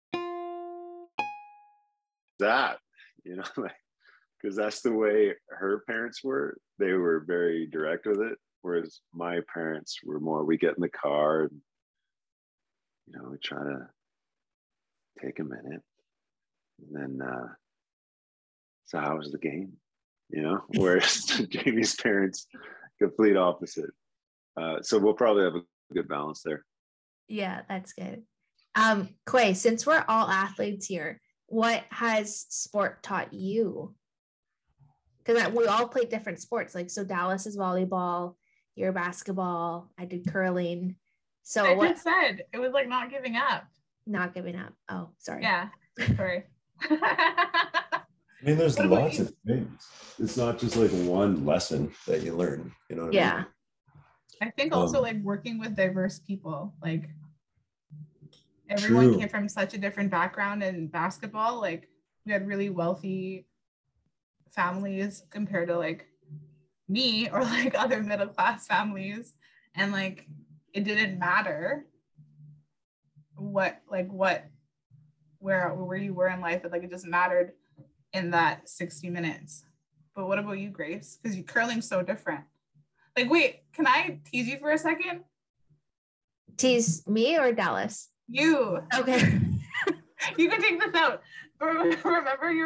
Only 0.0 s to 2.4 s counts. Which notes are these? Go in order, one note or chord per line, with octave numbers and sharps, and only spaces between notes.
F4
G#5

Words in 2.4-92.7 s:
that?" You know, like because that's the way her parents were. They were very direct with it, whereas my parents were more. We get in the car, and you know, we try to take a minute, and then uh, so how was the game? You know, whereas Jamie's parents, complete opposite. Uh, so we'll probably have a good balance there. Yeah, that's good. Um, Quay, since we're all athletes here, what has sport taught you? Because we all play different sports. Like, so Dallas is volleyball, you're basketball, I did curling. So I what, just said it was like not giving up not giving up. Oh, sorry. Yeah, sorry. I mean, there's lots of things. It's not just like one lesson that you learn. You know. yeah. I, mean? I think also um, like working with diverse people, like everyone true. came from such a different background in basketball. Like we had really wealthy families compared to like me or like other middle class families, and like it didn't matter what like what where where you were in life but like it just mattered in that 60 minutes. But what about you grace? Because you curling's so different. Like wait can i tease you for a second? Tease me or dallas? You. Okay. You can take this out. Remember you